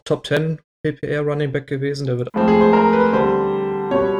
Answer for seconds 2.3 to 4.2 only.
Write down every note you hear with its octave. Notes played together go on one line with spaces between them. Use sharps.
A2 F3 G#3 C4
G#4
C5
A#4
B4
D3 G3 C4 C5
B2 G3 B3 C#5